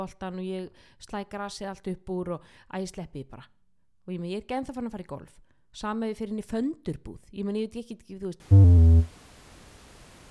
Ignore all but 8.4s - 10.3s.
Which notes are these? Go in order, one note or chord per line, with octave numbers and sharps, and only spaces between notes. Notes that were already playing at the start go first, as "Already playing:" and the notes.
G2
F2
E2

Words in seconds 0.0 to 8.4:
boltan og ég slæ grasið allt upp úr og að ég sleppi því bara. Og ég, meni, ég er ekki ennþá fann að fara í golf. Sama við fyrir í föndurbúð ég meni, ég veit ekki, þú veist,